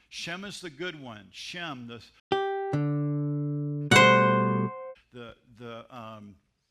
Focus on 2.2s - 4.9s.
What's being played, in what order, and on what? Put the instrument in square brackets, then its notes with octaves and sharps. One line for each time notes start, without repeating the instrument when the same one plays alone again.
[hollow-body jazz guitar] G4
D3
[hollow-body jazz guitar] B2 G3 A3 [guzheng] C5 F#5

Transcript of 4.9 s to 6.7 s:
the, the um,